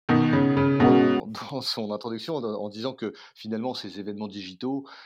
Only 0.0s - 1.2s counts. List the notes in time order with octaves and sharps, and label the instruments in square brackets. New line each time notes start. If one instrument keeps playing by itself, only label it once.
[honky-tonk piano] B2 D#3
C#3
C#3
[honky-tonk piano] B2 [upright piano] G#3 C#4 F#4 A#4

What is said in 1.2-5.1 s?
son introduction en, disant que finalement ces événements digitaux